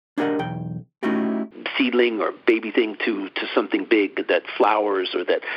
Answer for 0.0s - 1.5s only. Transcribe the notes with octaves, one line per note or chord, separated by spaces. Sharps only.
D4 E4 G4 A#4 D#5 F#5
B1 E2 G5
A3 C#4 D#4 E4 F#4 G4